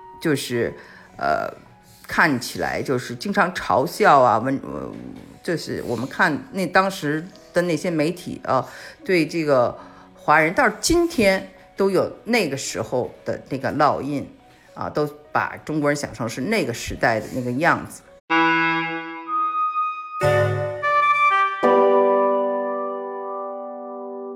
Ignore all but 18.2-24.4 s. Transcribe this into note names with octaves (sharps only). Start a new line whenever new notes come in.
E3
D#6
G#2 D3 F#4 D5
D5
D6
D6
G4
G3 B3 D5